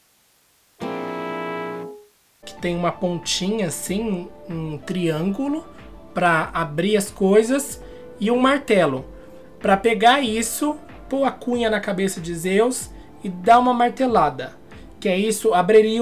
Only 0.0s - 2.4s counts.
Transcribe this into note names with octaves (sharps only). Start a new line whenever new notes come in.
F3 A#3 C4 D4 E4 G#4